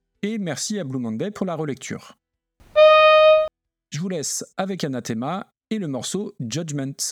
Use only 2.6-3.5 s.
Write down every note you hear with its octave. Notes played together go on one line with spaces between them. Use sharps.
D#5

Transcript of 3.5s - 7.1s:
Je vous laisse avec Anathema et le morceau Judgment.